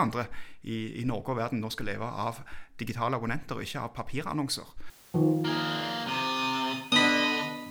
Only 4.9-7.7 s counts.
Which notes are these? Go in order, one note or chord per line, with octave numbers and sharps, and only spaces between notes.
D#3 F3
A#3 G#4
C3 D#6 A6
D3 B3 D4 B4 D#5 B5 D#6